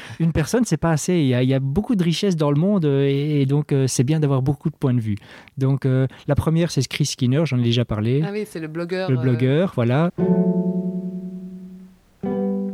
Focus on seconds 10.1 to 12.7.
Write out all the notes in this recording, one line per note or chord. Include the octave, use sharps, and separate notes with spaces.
F3 F#3 A3
G3 B3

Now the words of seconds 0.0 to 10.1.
une personne, c'est pas assez. Il y, a, il y a beaucoup de richesses dans le monde euh, et, et donc euh, c'est bien d'avoir beaucoup de points de vue. Donc euh, la première, c'est Chris Skinner, j'en ai déjà parlé. ah oui, c'est le blogueur. le euh, blogueur, voilà.